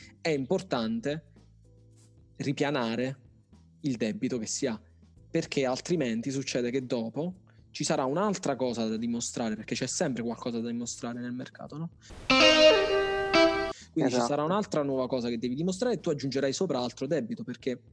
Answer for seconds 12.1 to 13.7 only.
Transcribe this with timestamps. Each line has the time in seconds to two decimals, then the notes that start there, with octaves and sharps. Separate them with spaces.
12.31 C4
12.40 D#4 C5
12.52 D#5
12.64 D#5
12.71 A4
12.75 G4
12.88 G4
13.35 E4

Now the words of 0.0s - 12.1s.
è importante ripianare il debito che si ha, perché altrimenti succede che dopo ci sarà un'altra cosa da dimostrare, perché c'è sempre qualcosa da dimostrare nel mercato, no?